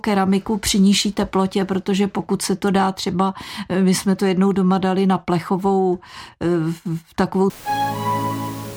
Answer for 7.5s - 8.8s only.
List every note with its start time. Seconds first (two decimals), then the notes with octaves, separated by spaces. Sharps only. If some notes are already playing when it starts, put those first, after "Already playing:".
7.66 A2 E3 G#3 C#4 G#5
7.96 B5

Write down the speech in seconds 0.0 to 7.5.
keramiku při nižší teplotě, protože pokud se to dá třeba, eh, my jsme to jednou doma dali na plechovou, uh, takovou